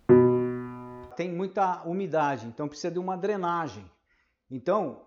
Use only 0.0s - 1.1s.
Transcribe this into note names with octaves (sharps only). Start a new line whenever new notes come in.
B2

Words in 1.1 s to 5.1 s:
tem muita umidade, então precisa de uma drenagem. Então,